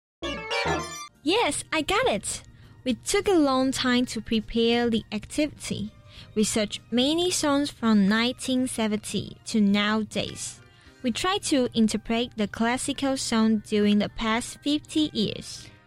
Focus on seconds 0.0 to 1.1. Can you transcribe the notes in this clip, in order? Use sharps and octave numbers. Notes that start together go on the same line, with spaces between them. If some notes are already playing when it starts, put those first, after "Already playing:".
A#1 C#5 D5
A4
A#4 B4 C#5 D5 G5 A5
E2 D#3 F4 E5 D6
C6 D6 A6
D6 C7